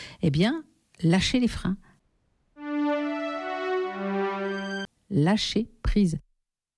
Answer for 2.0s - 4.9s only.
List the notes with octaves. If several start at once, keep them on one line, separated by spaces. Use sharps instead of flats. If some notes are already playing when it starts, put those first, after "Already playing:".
D4
E5
F#4
G3
G6